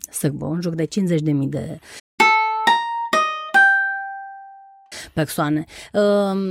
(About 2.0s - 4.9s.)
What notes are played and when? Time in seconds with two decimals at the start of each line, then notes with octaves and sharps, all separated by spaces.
2.20 A4
2.67 A#5
3.13 D#5
3.54 G5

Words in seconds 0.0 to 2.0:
sârbă, în jur de 50.000 de